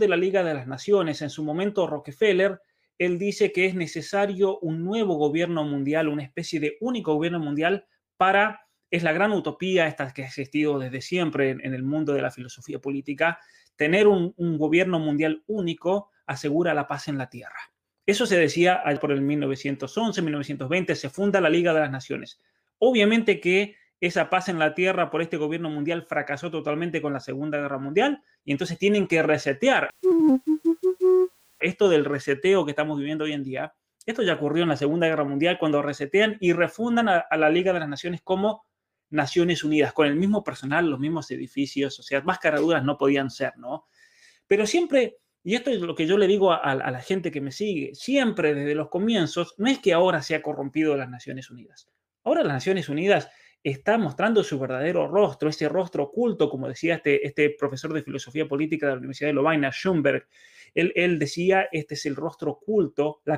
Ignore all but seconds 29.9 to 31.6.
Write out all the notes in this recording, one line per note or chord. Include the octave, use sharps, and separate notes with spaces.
F#4
E4
D#4
C4
D#4
E4
F#4
F#4